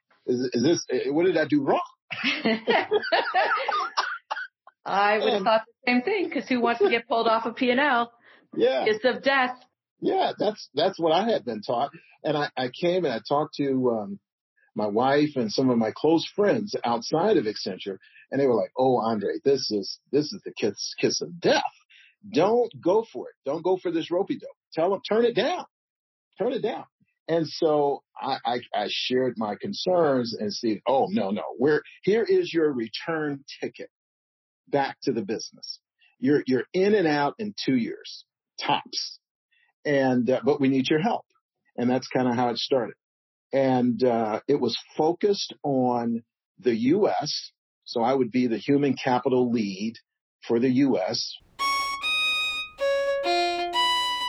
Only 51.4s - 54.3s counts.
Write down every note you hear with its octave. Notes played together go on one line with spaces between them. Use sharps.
C#6
D#6
C#5
F4
B5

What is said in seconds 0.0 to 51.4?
Is, is this eh, what did I do wrong?" I would have thought the same thing because who wants to get pulled off a P&L? Yeah, it's of death. Yeah, that's that's what I had been taught. And I, I came and I talked to um, my wife and some of my close friends outside of Accenture, and they were like, "Oh, Andre, this is this is the kiss kiss of death. Don't go for it. Don't go for this ropey dope. Tell them turn it down, turn it down." And so I, I, I shared my concerns and said, "Oh no, no, we're here is your return ticket back to the business. You're you're in and out in two years tops, and uh, but we need your help." And that's kind of how it started and uh, it was focused on the U.S. So I would be the human capital lead for the U.S.